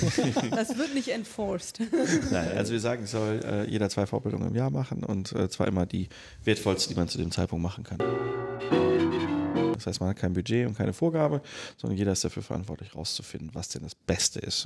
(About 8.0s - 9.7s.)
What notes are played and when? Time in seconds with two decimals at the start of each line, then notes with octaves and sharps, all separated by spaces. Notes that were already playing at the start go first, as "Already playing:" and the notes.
Already playing: B1 A#2 A#3 C#4 F#4 G4
8.59 G4
8.71 G1 F#2 E3 B3 F#4
8.99 E4
9.10 F#4
9.18 E4
9.26 D4
9.54 C#3 F#3 A#3 E4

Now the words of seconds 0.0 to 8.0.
das wird nicht enforced. Nein, also wir sagen, es soll äh, jeder zwei Fortbildungen im Jahr machen und äh, zwar immer die wertvollste, die man zu dem Zeitpunkt machen kann.